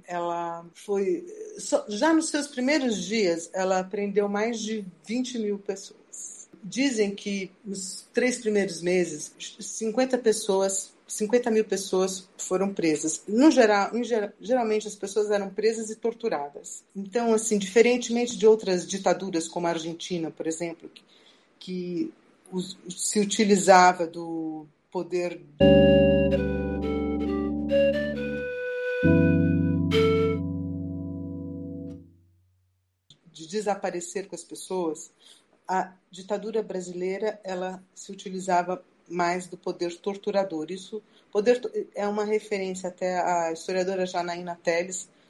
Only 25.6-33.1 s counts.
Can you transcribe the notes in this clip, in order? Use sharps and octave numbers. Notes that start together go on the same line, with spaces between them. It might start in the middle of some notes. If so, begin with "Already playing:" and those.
Already playing: D2 D3 G3 C#4 C#5
C#5
B4
A4
A4
G4
C#5
D5
B4
F#2 E3 B3 E4
A4